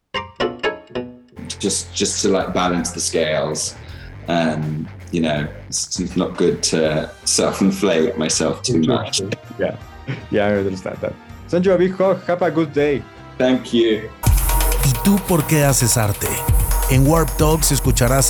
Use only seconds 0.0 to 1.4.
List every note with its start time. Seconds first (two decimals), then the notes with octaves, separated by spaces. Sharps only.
0.15 C5 A#5 C6 D6
0.40 B2 C#4 D4 F4 F#4 A4
0.64 C#4 D#4 E4 A4 C#5 G#5
0.96 B2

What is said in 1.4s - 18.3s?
just just to like balance the scales. Um, you know, it's, it's not good to self-inflate myself too much. Yeah, yeah, I understand that. Send you a big hug. Have a good day. Thank you. ¿Y tú por qué haces arte? En Warp Talks escucharás